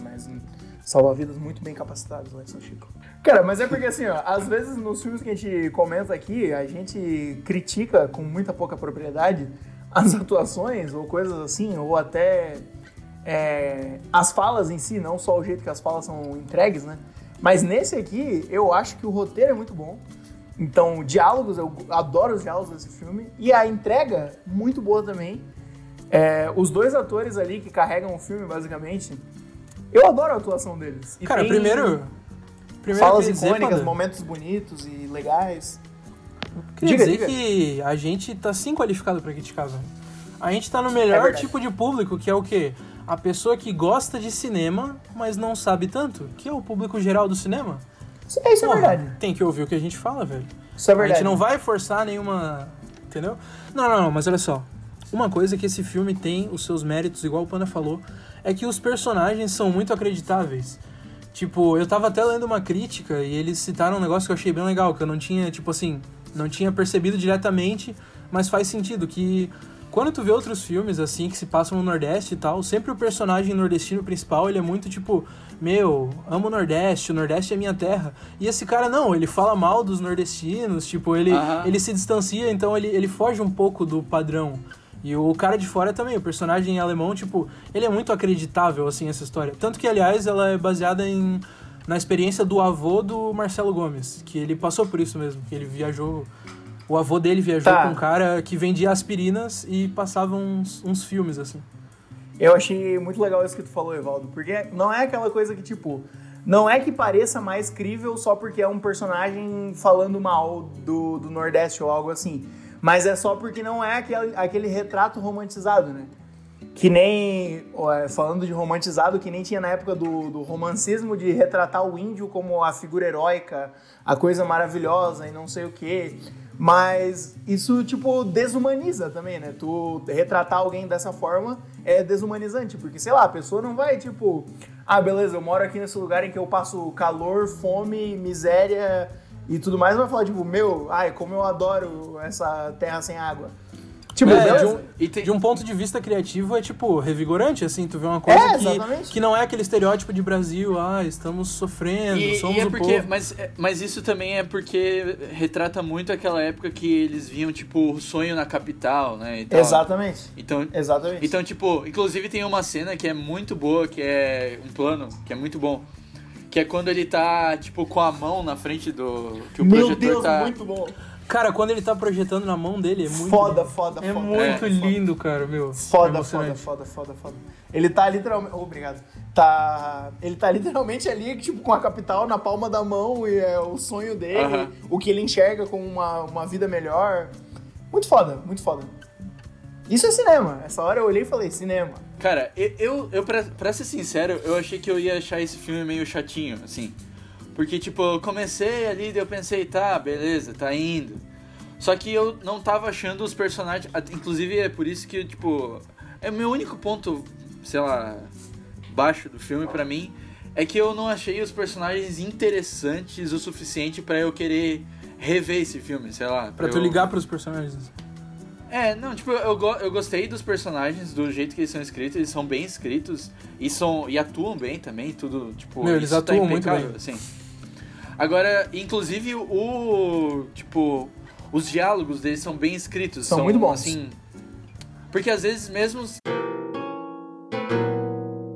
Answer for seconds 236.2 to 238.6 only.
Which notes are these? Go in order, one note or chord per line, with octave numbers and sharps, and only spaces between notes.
C3 E3 F3 A#3
C#4
A3 C4 B4
A#2 E3 F#3 B3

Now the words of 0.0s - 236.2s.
mas hum, salva-vidas muito bem capacitados lá em São Chico. Cara, mas é porque assim, ó, às vezes nos filmes que a gente comenta aqui, a gente critica com muita pouca propriedade as atuações ou coisas assim, ou até é, as falas em si, não só o jeito que as falas são entregues, né? Mas nesse aqui, eu acho que o roteiro é muito bom. Então, diálogos, eu adoro os diálogos desse filme. E a entrega, muito boa também. É, os dois atores ali que carregam o filme, basicamente, eu adoro a atuação deles. E Cara, tem primeiro. Primeiro falas eu queria dizer, icônicas, Panda, momentos bonitos e legais. queria Diga, dizer diga. que a gente tá sim qualificado pra criticar, velho. A gente tá no É melhor verdade. tipo de público, que é o quê? A pessoa que gosta de cinema, mas não sabe tanto, que é o público geral do cinema. Isso, é, isso é Porra, verdade. Tem que ouvir o que a gente fala, velho. Isso é A verdade. gente não vai forçar nenhuma. Entendeu? Não, não, não, mas olha só. Uma coisa que esse filme tem os seus méritos, igual o Panda falou, é que os personagens são muito acreditáveis. Tipo, eu tava até lendo uma crítica e eles citaram um negócio que eu achei bem legal, que eu não tinha, tipo assim, não tinha percebido diretamente, mas faz sentido que quando tu vê outros filmes assim que se passam no Nordeste e tal, sempre o personagem nordestino principal, ele é muito tipo, meu, amo o Nordeste, o Nordeste é minha terra. E esse cara não, ele fala mal dos nordestinos, tipo, ele ele se distancia, então ele, ele foge um pouco do padrão. E o cara de fora também, o personagem alemão, tipo, ele é muito acreditável, assim, essa história. Tanto que, aliás, ela é baseada em, na experiência do avô do Marcelo Gomes, que ele passou por isso mesmo, que ele viajou... O avô dele viajou Tá. com um cara que vendia aspirinas e passava uns, uns filmes, assim. Eu achei muito legal isso que tu falou, Evaldo, porque não é aquela coisa que, tipo, não é que pareça mais crível só porque é um personagem falando mal do, do Nordeste ou algo assim, mas é só porque não é aquele, aquele retrato romantizado, né? Que nem, ó, falando de romantizado, que nem tinha na época do, do romancismo de retratar o índio como a figura heróica, a coisa maravilhosa e não sei o quê. Mas isso, tipo, desumaniza também, né? Tu retratar alguém dessa forma é desumanizante, porque, sei lá, a pessoa não vai, tipo, ah, beleza, eu moro aqui nesse lugar em que eu passo calor, fome, miséria e tudo mais, vai falar, tipo, meu, ai, como eu adoro essa terra sem água. Tipo, É, de, um, E tem- de um ponto de vista criativo é tipo revigorante, assim, tu vê uma coisa É, que, que não é aquele estereótipo de Brasil, ah, estamos sofrendo, E, somos e é o porque, povo. mas, é- mas isso também é porque retrata muito aquela época que eles viam, tipo, o sonho na capital, né? e tal. Exatamente. Então, Exatamente. então, tipo, inclusive tem uma cena que é muito boa, que é um plano, que é muito bom. Que é quando ele tá, tipo, com a mão na frente do. Que o Meu projetor Deus, tá. muito bom. Cara, quando ele tá projetando na mão dele, é muito. Foda, lindo. foda, É foda. muito foda. lindo, cara, meu. Foda, É foda, foda, foda, foda. Ele tá literalmente. Oh, obrigado. Tá. Ele tá literalmente ali, tipo, com a capital na palma da mão e é o sonho dele, Aham. o que ele enxerga como uma, uma vida melhor. Muito foda, muito foda. Isso é cinema. Essa hora eu olhei e falei, cinema. Cara, eu, eu, eu pra, pra ser sincero, eu achei que eu ia achar esse filme meio chatinho, assim. Porque, tipo, eu comecei ali, daí eu pensei, tá, beleza, tá indo. Só que eu não tava achando os personagens. Inclusive, é por isso que, tipo. É o meu único ponto, sei lá, baixo do filme pra mim. É que eu não achei os personagens interessantes o suficiente pra eu querer rever esse filme, sei lá. Pra tu eu- ligar pros personagens. É, não, tipo, eu, go- eu gostei dos personagens, do jeito que eles são escritos, eles são bem escritos e, são, e atuam bem também, tudo, tipo, Meu, eles tá atuam muito impecável, bem. Assim. Agora, inclusive, o, tipo, os diálogos deles são bem escritos. São muito bons. Assim, porque às vezes, mesmo,